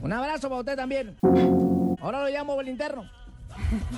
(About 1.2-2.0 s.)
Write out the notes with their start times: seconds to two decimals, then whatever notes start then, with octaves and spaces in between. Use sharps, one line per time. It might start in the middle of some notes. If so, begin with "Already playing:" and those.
1.23 F#1 F2 C#3 F3 F#4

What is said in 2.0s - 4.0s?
Ahora lo llamo por el interno.